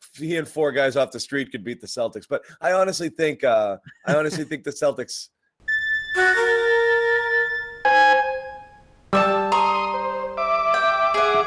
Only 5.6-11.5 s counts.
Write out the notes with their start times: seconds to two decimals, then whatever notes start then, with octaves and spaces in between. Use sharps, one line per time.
5.68 A6
6.16 F#4
6.36 A#4
7.85 C5 G#5
9.13 G3 A5 C#6 E6
9.52 A#5 C6 C#6 D#6
9.94 C5
10.37 E5 D6
10.74 G5
11.14 G#4 F#5